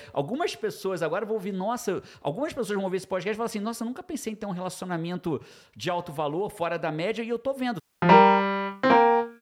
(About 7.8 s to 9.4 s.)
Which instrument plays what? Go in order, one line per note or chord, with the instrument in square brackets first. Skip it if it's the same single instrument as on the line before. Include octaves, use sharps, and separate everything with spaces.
[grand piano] F3
[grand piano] G3 [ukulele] A#4 G5 A#5
[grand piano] C4
[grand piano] A#3 [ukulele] A#4 G5 A#5